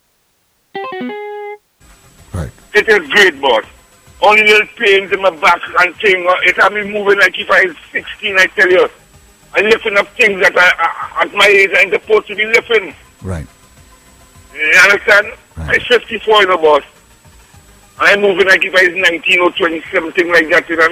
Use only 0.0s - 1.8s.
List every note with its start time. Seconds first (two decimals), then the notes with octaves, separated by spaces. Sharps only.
0.75 G4
0.84 C5
0.92 F#4
1.01 B3
1.09 G#4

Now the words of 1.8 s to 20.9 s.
Right. It is great, boss. Only little pains in my back and thing. uh, It had me moving like if I was 16, I tell you. I'm lifting up things that I, I, at my age I'm supposed to be lifting. Right. You understand? I'm 54, you know, boss. I'm moving like if I was 19 or 20, something like that, you know what